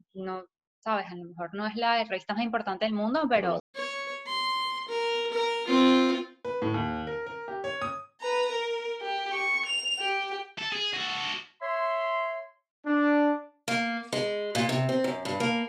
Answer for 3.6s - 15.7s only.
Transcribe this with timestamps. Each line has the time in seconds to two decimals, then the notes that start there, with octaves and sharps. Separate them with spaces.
3.75 C#5
4.26 C6
4.88 A#4
5.32 A#4
5.67 C4 F4
6.45 B4
6.62 A2
6.74 D#2
7.07 A#4
7.26 A#4
7.48 G4
7.64 C#5
7.82 D#6
8.21 B4 A#5
8.52 A#4
9.02 G4
9.33 C#6
9.66 F7
10.00 G4
10.58 A4
10.72 G#4
10.93 F#4 A4
11.62 C#5 E5 C6
12.84 D4
13.68 A#3
14.13 G#3
14.55 A#2
14.69 C3
14.89 C4
15.04 F#2
15.25 G2
15.40 A#3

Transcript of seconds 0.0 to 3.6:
no, sabes, a lo mejor no es la revista más importante del mundo, pero, pero la